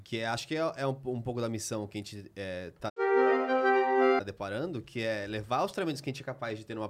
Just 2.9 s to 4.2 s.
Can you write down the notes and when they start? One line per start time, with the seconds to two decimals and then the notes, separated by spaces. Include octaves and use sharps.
2.98 G4 A#4
3.16 C4 A#4
3.26 D#5
3.31 C4 F5
3.47 C4 G5
3.63 G4 G5
3.75 A#5
3.80 G4
3.97 C4 F5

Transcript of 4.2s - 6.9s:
é, deparando, que é levar os treinamentos que a gente é capaz de ter numa